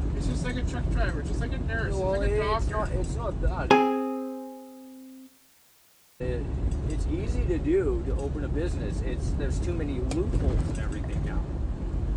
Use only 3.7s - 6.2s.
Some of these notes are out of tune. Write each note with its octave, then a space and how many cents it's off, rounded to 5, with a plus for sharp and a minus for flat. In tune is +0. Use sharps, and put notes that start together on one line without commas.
C4 +0 G#4 +0 G#5 +0